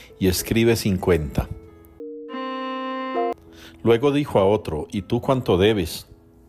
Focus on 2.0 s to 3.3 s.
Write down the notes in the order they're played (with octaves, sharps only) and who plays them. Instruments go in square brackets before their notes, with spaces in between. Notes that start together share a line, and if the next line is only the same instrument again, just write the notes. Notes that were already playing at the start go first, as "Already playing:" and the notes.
Already playing: [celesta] D4 A#4
[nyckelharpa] C4
[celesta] F4 A#4 F5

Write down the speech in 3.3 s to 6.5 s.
Luego dijo a otro, ¿y tú cuánto debes?